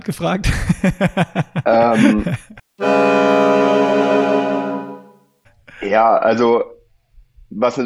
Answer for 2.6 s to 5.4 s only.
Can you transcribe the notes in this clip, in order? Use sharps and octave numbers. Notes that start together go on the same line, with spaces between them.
C#3 G3 G#3 B4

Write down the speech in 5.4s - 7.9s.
ja, also was,